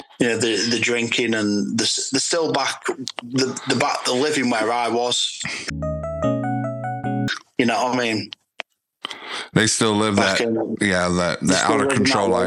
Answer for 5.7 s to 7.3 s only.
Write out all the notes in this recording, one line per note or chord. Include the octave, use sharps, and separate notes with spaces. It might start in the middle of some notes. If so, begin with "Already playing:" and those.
Already playing: D#2 D#3 A3 C#4
D#5
E5
B2 A3 C#4 D#5
F#5
E5
F#5
B2 G#3 C#4 F#5